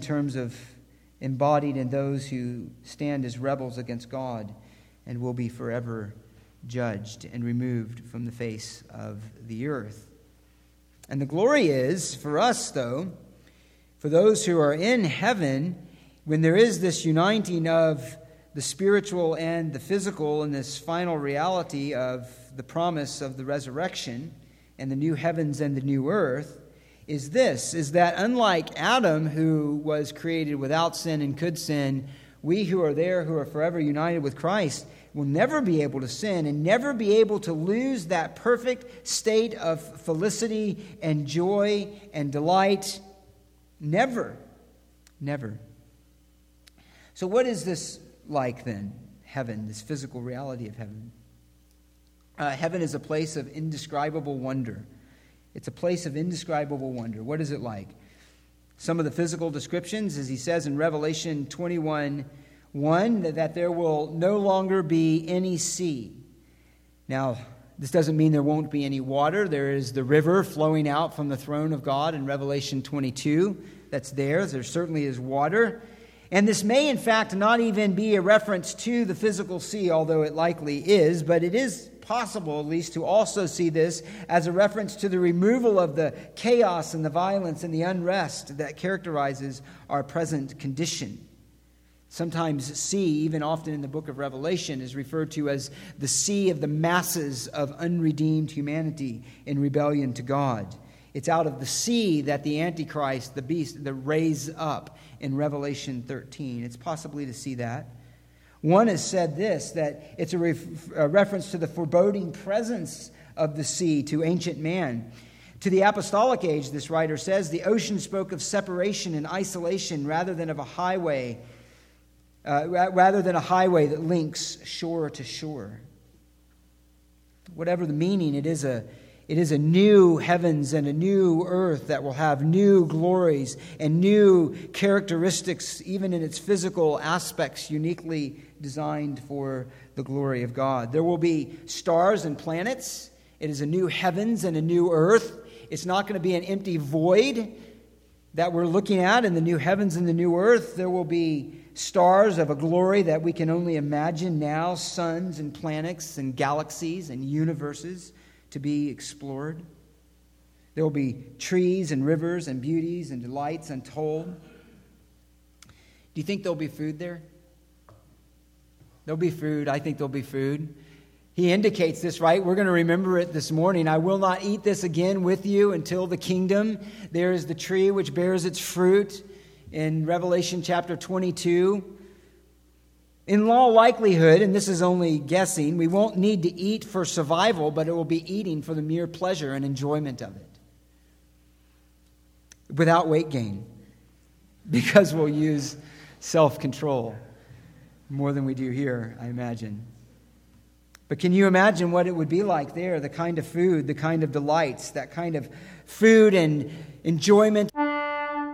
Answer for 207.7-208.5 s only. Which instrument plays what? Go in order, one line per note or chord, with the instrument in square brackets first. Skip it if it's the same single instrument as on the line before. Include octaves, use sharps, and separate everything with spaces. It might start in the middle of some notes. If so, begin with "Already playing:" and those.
[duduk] D4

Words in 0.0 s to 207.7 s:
terms of embodied in those who stand as rebels against God and will be forever judged and removed from the face of the earth. And the glory is, for us, though, for those who are in heaven, when there is this uniting of the spiritual and the physical in this final reality of the promise of the resurrection and the new heavens and the new earth is this is that unlike Adam who was created without sin and could sin we who are there who are forever united with Christ will never be able to sin and never be able to lose that perfect state of felicity and joy and delight. Never. Never. So what is this like then? Heaven, this physical reality of heaven. Uh, heaven is a place of indescribable wonder. It's a place of indescribable wonder. What is it like? Some of the physical descriptions, as he says in Revelation 21 1, that there will no longer be any sea. Now, this doesn't mean there won't be any water. There is the river flowing out from the throne of God in Revelation 22 that's there. There certainly is water. And this may, in fact, not even be a reference to the physical sea, although it likely is, but it is possible, at least, to also see this as a reference to the removal of the chaos and the violence and the unrest that characterizes our present condition. Sometimes, sea, even often in the book of Revelation, is referred to as the sea of the masses of unredeemed humanity in rebellion to God. It's out of the sea that the Antichrist, the beast, the raise up in Revelation 13. It's possibly to see that. One has said this that it's a, ref, a reference to the foreboding presence of the sea to ancient man. To the apostolic age, this writer says, the ocean spoke of separation and isolation rather than of a highway, uh, rather than a highway that links shore to shore. Whatever the meaning, it is a it is a new heavens and a new earth that will have new glories and new characteristics, even in its physical aspects, uniquely designed for the glory of God. There will be stars and planets. It is a new heavens and a new earth. It's not going to be an empty void that we're looking at in the new heavens and the new earth. There will be stars of a glory that we can only imagine now, suns and planets and galaxies and universes to be explored. There will be trees and rivers and beauties and delights untold. Do you think there'll be food there? There'll be food. I think there'll be food. He indicates this, right? We're going to remember it this morning. I will not eat this again with you until the kingdom. There is the tree which bears its fruit in Revelation chapter 22. In all likelihood, and this is only guessing, we won't need to eat for survival, but it will be eating for the mere pleasure and enjoyment of it. Without weight gain, because we'll use self control more than we do here, I imagine. But can you imagine what it would be like there? The kind of food, the kind of delights, that kind of food and enjoyment